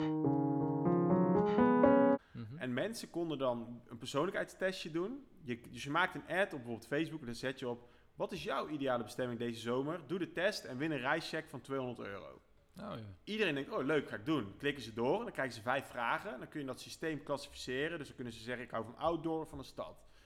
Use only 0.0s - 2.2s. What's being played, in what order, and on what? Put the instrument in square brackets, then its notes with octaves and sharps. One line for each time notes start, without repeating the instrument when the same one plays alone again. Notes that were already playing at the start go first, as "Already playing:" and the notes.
Already playing: [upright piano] D#3
C#3
D#3
F3
F#3
G#3
B3
C#4